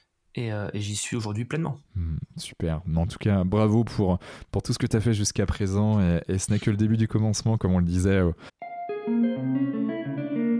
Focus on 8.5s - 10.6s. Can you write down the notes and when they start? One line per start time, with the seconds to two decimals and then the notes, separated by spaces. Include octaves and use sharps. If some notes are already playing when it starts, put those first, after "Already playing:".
8.62 F5
8.89 G#4
9.07 A#3
9.23 C5
9.36 C3
9.55 C#4
9.73 A3
9.89 E4
10.05 C#3
10.18 D4
10.36 A#3